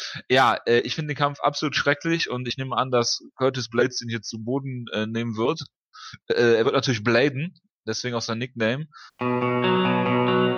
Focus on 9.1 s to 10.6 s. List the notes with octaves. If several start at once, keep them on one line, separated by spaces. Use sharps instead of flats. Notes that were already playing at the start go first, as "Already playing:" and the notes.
B2
B2
F#3
B2
B2
F#3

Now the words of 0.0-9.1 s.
Ja, äh, ich finde den Kampf absolut schrecklich und ich nehme an, dass Curtis Blades ihn hier zu Boden äh, nehmen wird. Äh, er wird natürlich Bladen, deswegen auch sein Nickname